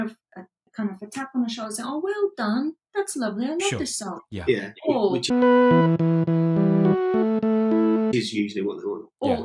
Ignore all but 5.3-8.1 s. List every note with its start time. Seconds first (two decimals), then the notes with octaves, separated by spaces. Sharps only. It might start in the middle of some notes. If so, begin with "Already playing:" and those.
Already playing: B3
5.42 B4
5.71 E3
5.99 E3
6.27 E3
6.56 G3
6.85 F#4
7.14 A3
7.43 A3
7.71 E4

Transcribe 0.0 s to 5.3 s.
of a kind of a tap on the shoulder saying, Oh well done, that's lovely, I love Sure. this song. Yeah, Or- which